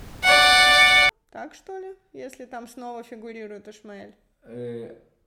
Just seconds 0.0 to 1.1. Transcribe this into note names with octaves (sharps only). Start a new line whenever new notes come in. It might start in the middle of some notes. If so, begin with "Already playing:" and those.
D5 F#5